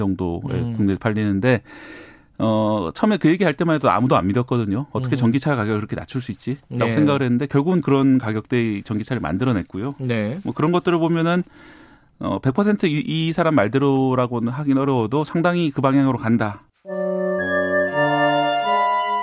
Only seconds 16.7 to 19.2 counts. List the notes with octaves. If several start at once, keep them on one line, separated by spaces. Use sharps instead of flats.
F#3 D5
F#2 G#6
D3 F5 A#5
G#3 B5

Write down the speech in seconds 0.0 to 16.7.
정도에 음. 국내에 팔리는데 어, 처음에 그 얘기 할 때만 해도 아무도 안 믿었거든요. 어떻게 음. 전기차 가격을 그렇게 낮출 수 있지? 라고 네. 생각을 했는데 결국은 그런 가격대의 전기차를 만들어냈고요. 네. 뭐 그런 것들을 보면은 어, 100%이 이 사람 말대로라고는 하긴 어려워도 상당히 그 방향으로 간다.